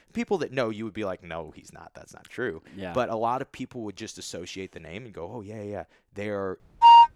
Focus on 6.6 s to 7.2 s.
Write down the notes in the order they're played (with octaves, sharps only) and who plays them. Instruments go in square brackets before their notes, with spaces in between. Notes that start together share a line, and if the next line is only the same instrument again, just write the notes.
[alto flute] A#5